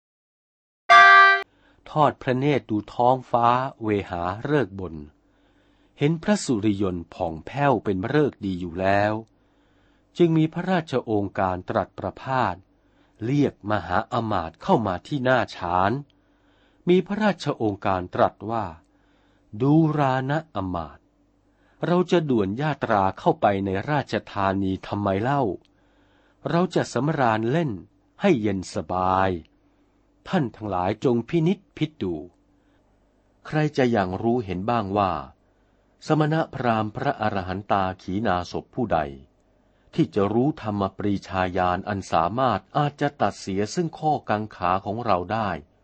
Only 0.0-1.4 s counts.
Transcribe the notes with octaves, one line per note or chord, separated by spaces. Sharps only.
G4 F5 D6 G#6